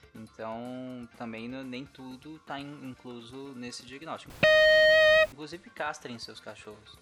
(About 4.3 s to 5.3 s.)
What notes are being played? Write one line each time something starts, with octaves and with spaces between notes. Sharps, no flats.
D#5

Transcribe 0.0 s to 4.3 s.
Então, também nem tudo está incluso nesse diagnóstico.